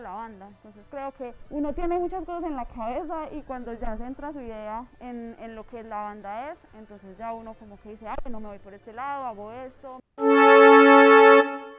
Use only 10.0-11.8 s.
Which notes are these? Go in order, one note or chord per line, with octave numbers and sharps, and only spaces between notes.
C#4 A4